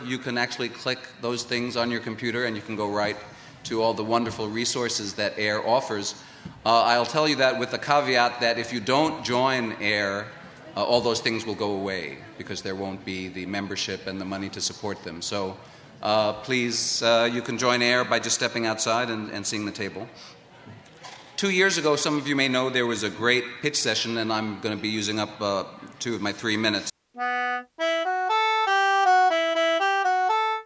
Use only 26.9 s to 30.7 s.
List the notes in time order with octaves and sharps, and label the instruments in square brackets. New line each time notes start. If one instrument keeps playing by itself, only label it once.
[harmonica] B3
E4
F#4
A4
G4
F#4
E4
E4
G4
F#4
A4